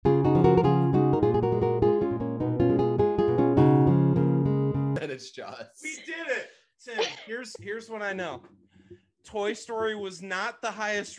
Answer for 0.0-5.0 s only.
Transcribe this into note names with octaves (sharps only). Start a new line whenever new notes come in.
C#3 F4 G#4
D#4 F#4
F3
F#4 A#4
A#4
C#3 F4 G#4
G#3 D#4 F#4
A#4
A#2 F4 G#4
G#4
F#4 A#4
G#3
F#4 A#4
G#3 F4 G#4
C#4 F4
A#2
A#3 C#4
B2 B3 D#4
C#4 F4
G#3
F4 G#4
G#3 F4 G#4
F4 G#4
B2
C#4 F4
C#3 D#4 F#4
F3 G#3
C#3 A#3
G#3
C#3